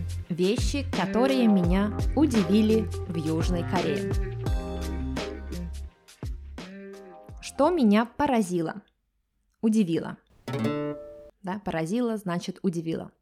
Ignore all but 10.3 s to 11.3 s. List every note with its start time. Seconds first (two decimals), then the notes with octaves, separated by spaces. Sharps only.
10.48 C3
10.53 C#3
10.59 A2
10.64 D3